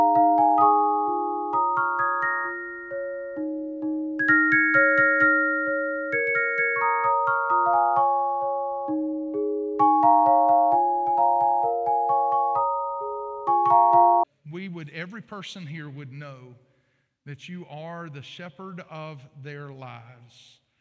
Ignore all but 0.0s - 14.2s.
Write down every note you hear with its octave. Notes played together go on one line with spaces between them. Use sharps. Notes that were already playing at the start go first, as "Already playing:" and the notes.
Already playing: D#4 G#4 F5 A#5
D#4 F5
G#5
D#6
G#4 G#5 C#6
F4
C#5 A#5 D#6
C#6 F6
C#5 D#6 G#6
F6 A#6
F4
C#5
D#4
D#4
G#6
D#4 F6 A#6
G#6 C#7
C#5 F6 A#6
F6 A#6
D#4 F6 A#6
C#5
A#4 G#6 C#7
C#7
F6 A#6
A#4 G#6 C#7
C#6
A#5 D#6
C#5 A#5 D#6
C#6 F6
F4 A#5 D#6
F5
G#5
C#5 G#5 C#6
C#5
D#4
G#4
D#4 G#5 C#6
F5 A#5
C#5 F5
F5
F4 G#5
G#5
C#5 F5 A#5
G#5
A#4 F5
G#5
C#5 G#5 C#6
G#5 C#6
C#5 A#5 D#6
G#4
F4 G#5 C#6
C#6
F5 A#5
F4 F5 A#5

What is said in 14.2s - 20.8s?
we would, every person here would know that you are the shepherd of their lives.